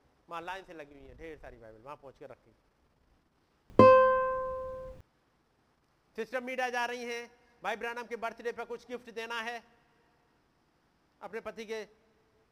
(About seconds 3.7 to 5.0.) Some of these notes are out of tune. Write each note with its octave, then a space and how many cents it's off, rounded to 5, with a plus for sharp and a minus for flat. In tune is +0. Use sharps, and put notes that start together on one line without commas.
C5 -15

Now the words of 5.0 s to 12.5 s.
सिस्टर मीडिया जा रही हैं, भाई ब्रानम के बर्थडे पर कुछ गिफ्ट देना है। अपने पति के,